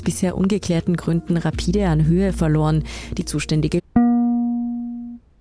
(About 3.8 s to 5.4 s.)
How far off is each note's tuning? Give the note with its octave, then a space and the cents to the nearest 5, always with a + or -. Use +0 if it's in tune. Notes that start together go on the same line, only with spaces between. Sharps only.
A#3 +40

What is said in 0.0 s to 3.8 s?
bisher ungeklärten Gründen rapide an Höhe verloren. Die zuständige